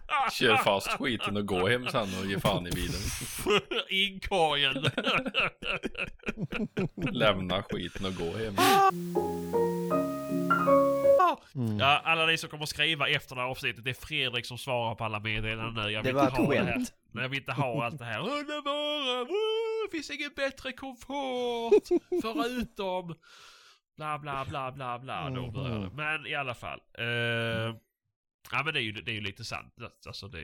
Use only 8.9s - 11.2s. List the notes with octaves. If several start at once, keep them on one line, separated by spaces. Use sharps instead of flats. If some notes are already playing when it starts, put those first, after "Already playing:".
Already playing: F3
F2 G#4 G#5
F3 A#4 A#5
C#2 D#5 D#6
C#3 F3
F6
D#6
C#2 C#5 C#6
C#5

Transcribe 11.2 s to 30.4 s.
Mm. ja, alla ni som kommer skriva efter det här avsnittet, det är Fredrik som svarar på alla meddelanden nu. Jag Det vill var inte ett ha det här. Jag vill inte ha allt det här. Underbara! Woo! Finns ingen bättre komfort förutom bla bla bla bla bla. Då börjar det. Men i alla fall. Eh, ja men det är ju, det är ju lite sant. Alltså det är